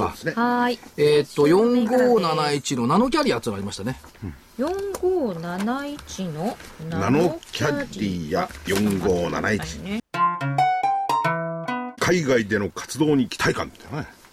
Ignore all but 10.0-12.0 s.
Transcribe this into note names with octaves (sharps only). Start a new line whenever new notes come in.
F3
C#3
F#5
G5
A#5
E3
B3